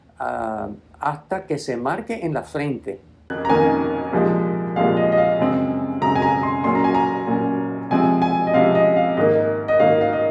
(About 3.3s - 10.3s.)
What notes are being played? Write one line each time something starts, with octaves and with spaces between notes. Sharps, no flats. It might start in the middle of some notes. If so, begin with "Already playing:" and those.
Already playing: F2 D#3 C#4 F#6 G#6
A#5
F2 D#3 A#3 C#4 G#5
C2 A#2 F3 G#3
C2 A#2 F3 G#3 F5
D#5
D#5
F5
F#2 C#3 G#3 C4
F#2 C#3 G#3 C4 A#5
G#5
A#5
C6
A#2 F#3 C#4 C6
A#5
G#5
A#5
A#2 F#3 C#4
C3 F3 G#3 C4 G#5
G#5
D#5
C3 F3 G#3 C4 F5
D#5
F5
G#2 D#3 A#3 D#5
D#5
G#2 D#3 A#3 F5
F5
D#5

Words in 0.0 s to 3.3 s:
ah, hasta que se marque en la frente